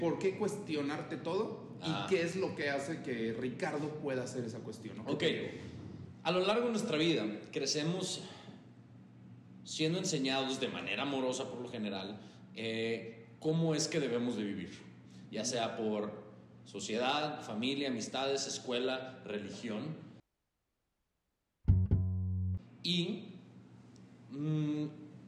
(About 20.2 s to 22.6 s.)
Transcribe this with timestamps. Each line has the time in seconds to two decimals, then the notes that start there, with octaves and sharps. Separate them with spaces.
21.68 F#2
21.91 F#2